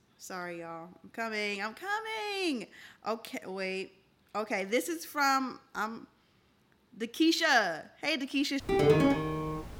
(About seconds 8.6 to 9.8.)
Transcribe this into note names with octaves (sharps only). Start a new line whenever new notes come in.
G4
D3
D#3
C#4
D#3